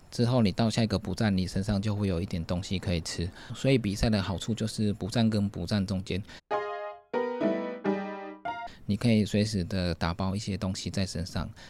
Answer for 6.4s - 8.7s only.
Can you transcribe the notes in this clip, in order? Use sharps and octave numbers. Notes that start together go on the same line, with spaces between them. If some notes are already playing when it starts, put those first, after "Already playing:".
G#4 D#5 F5 G#5 C6
B3 G4 A#4 B4
G3 A3 B3 D#4 E4
G3 D#4 G4 G#4
F5 A#5